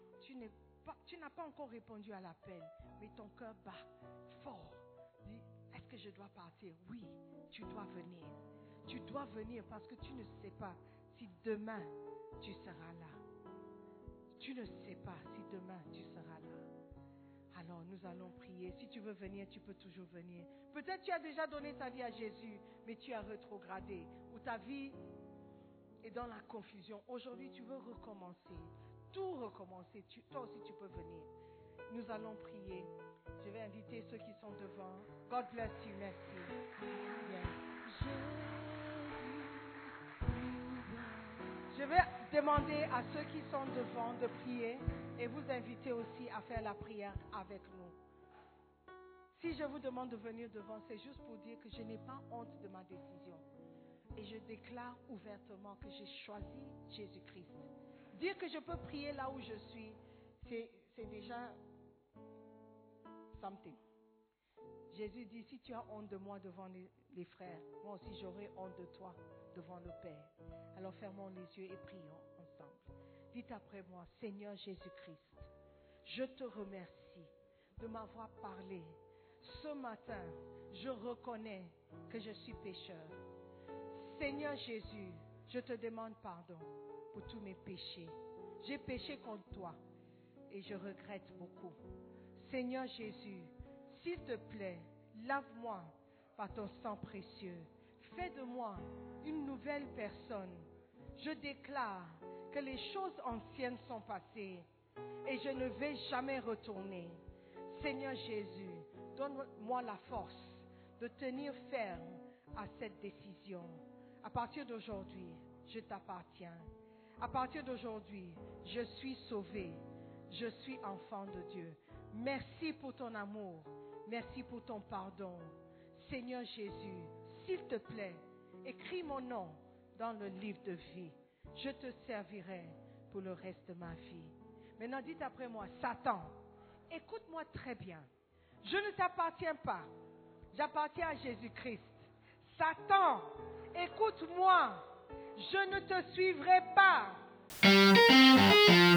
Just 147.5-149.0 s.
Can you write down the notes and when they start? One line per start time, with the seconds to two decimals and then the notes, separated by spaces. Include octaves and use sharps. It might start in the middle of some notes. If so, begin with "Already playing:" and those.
147.64 G3
147.96 A#4
148.10 C4
148.37 G2
148.50 G#4
148.67 F3